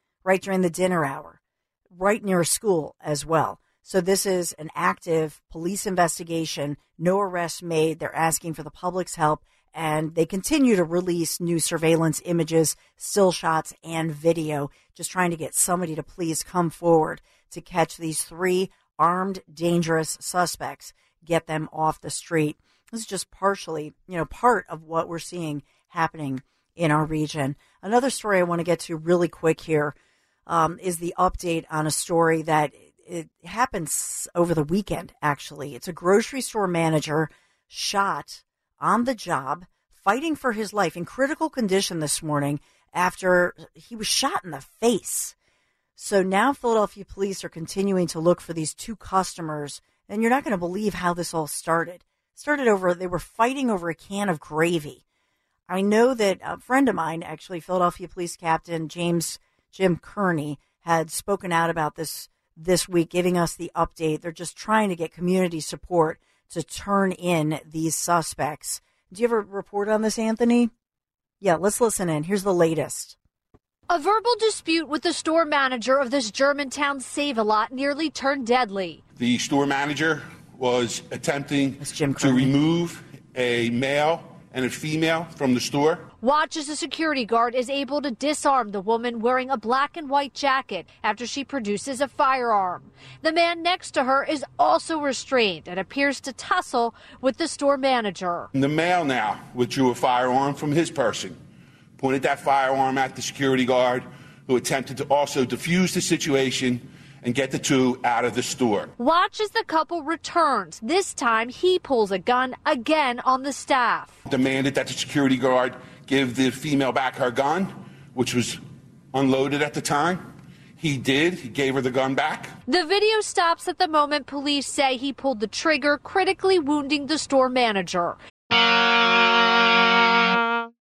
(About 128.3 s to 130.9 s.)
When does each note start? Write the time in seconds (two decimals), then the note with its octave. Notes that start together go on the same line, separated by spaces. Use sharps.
128.52 F#3 A#3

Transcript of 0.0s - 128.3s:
right during the dinner hour, right near a school as well. So this is an active police investigation, no arrests made. They're asking for the public's help and they continue to release new surveillance images, still shots, and video, just trying to get somebody to please come forward to catch these three armed, dangerous suspects, get them off the street. This is just partially, you know, part of what we're seeing happening in our region. Another story I want to get to really quick here um, is the update on a story that it happens over the weekend, actually. It's a grocery store manager shot on the job, fighting for his life in critical condition this morning after he was shot in the face. So now Philadelphia police are continuing to look for these two customers, and you're not going to believe how this all started. Started over, they were fighting over a can of gravy. I know that a friend of mine, actually, Philadelphia Police Captain James Jim Kearney, had spoken out about this this week, giving us the update. They're just trying to get community support to turn in these suspects. Do you have a report on this, Anthony? Yeah, let's listen in. Here's the latest. A verbal dispute with the store manager of this Germantown Save a Lot nearly turned deadly. The store manager was attempting to remove a male and a female from the store. Watch as a security guard is able to disarm the woman wearing a black and white jacket after she produces a firearm. The man next to her is also restrained and appears to tussle with the store manager. The male now withdrew a firearm from his person, pointed that firearm at the security guard, who attempted to also defuse the situation and get the two out of the store. Watch as the couple returns. This time he pulls a gun again on the staff. Demanded that the security guard give the female back her gun, which was unloaded at the time. He did. He gave her the gun back. The video stops at the moment police say he pulled the trigger, critically wounding the store manager.